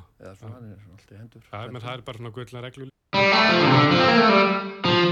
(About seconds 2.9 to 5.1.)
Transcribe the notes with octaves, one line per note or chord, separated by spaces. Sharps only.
G3
A3
F3
D3
C3
D3
F3
C4
A#3
A3
G3
F3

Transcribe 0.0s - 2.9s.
eða svona, hann er svona alltaf hendur. Já, menn það er bara svona guldla reglu